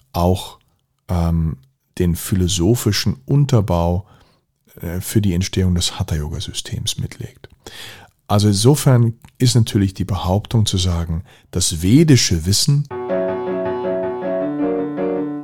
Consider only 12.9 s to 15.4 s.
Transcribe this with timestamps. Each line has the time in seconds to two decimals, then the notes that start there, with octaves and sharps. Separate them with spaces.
12.91 B2
13.09 F#3 C#4 E4
13.28 B2
13.47 F#3 C#4 E4
13.65 B2
13.84 F#3 C#4 E4
14.03 B2
14.22 F#3 C#4 E4
14.40 D3
14.59 F#3 A#3 D4
14.78 D3
14.97 F#3 A#3 D4
15.16 D3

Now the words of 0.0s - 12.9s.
auch ähm, den philosophischen Unterbau äh, für die Entstehung des Hatha-Yoga-Systems mitlegt. Also insofern ist natürlich die Behauptung zu sagen, das vedische Wissen,